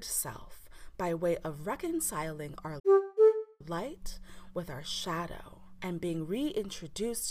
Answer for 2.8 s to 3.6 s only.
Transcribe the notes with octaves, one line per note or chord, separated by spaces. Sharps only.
G4
A4